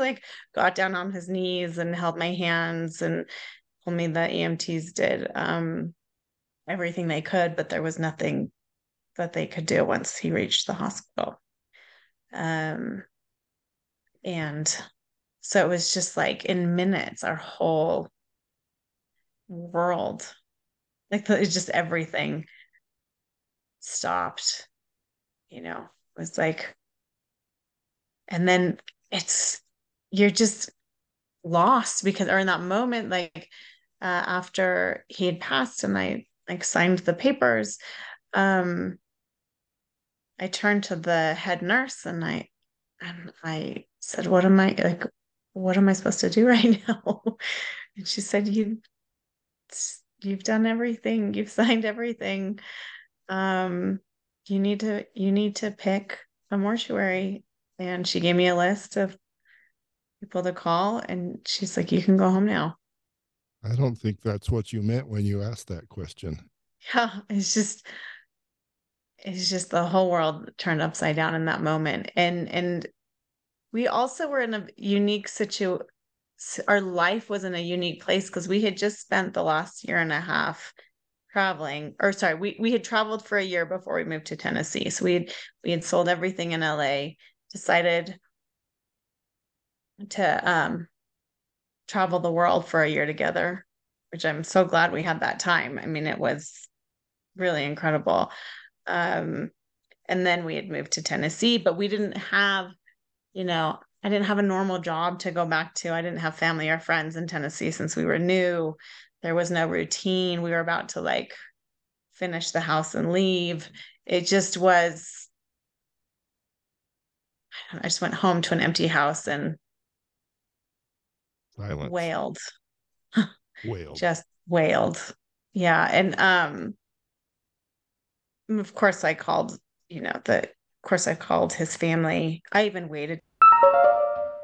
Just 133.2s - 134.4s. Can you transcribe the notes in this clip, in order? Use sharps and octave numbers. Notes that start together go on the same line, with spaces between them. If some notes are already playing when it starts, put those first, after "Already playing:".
E6
A#5
C#5
F5
D5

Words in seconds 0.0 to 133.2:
like got down on his knees and held my hands and told me the EMTs did um, everything they could, but there was nothing that they could do once he reached the hospital. Um, and so it was just like in minutes, our whole world, like the, just everything stopped, you know was like, and then it's, you're just lost because, or in that moment, like uh, after he had passed and I like signed the papers, um, I turned to the head nurse and I, and I said, what am I like, what am I supposed to do right now? and she said, you, you've done everything, you've signed everything. Um, you need to you need to pick a mortuary and she gave me a list of people to call and she's like you can go home now i don't think that's what you meant when you asked that question yeah it's just it's just the whole world turned upside down in that moment. And and we also were in a unique situation our life was in a unique place because we had just spent the last year and a half traveling or sorry we, we had traveled for a year before we moved to tennessee. So we had we had sold everything in la decided to um travel the world for a year together which i'm so glad we had that time. I mean it was really incredible um and then we had moved to tennessee but we didn't have you know i didn't have a normal job to go back to i didn't have family or friends in tennessee since we were new there was no routine. We were about to like finish the house and leave. It just was, I just went home to an empty house and Silence. wailed. Wailed. just wailed. Yeah. And um of course I called, you know, the of course I called his family. I even waited